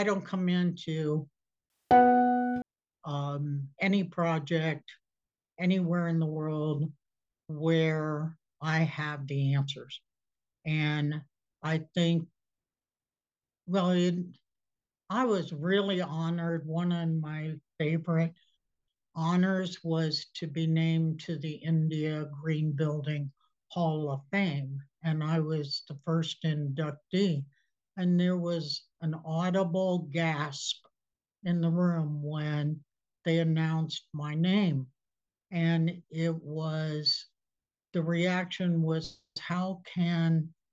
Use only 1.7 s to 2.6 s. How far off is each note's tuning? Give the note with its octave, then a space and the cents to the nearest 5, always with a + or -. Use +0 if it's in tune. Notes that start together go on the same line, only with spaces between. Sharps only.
B3 +0 F#5 +0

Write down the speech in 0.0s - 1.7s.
don't come into